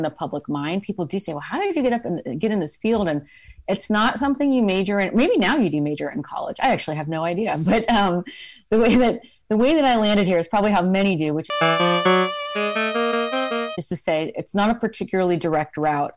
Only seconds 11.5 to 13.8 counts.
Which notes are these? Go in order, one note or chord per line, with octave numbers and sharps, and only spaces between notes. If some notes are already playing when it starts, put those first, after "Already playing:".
Already playing: D5
E3
F3
F#3
G#3 D#5
A3
A#3
A#3
C4
A#3